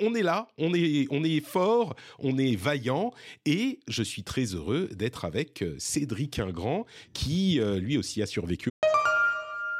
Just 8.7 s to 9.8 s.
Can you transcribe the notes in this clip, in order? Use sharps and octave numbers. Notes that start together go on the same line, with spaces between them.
D#5
D6
F6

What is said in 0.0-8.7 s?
On est là, on est, on est fort, on est vaillant et je suis très heureux d'être avec euh, Cédric Ingrand qui lui aussi a survécu